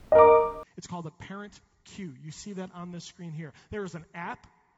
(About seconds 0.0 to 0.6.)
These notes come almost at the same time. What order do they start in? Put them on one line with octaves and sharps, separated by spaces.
D#5 A#4 D6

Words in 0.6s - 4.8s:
It's called a parent cue. You see that on the screen here. There is an app